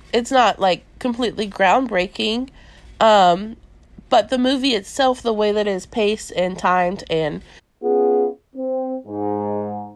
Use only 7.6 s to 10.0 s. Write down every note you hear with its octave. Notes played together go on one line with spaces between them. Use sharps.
B3 C#4 F4 G#4
C4
G#2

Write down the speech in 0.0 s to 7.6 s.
It's not like completely groundbreaking. Um but the movie itself, the way that it is paced and timed and